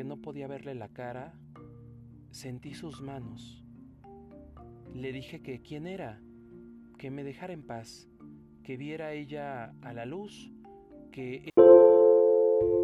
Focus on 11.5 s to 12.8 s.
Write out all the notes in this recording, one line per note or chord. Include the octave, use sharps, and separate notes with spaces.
F4 A4 C5